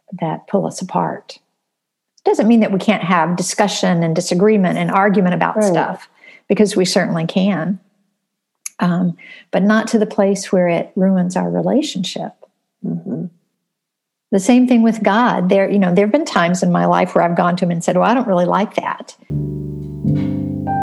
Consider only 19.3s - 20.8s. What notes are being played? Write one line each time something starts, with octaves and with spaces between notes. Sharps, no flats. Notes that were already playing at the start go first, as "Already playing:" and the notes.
Already playing: D2 D3 G3 D4
G2 D3 A3 C4
G5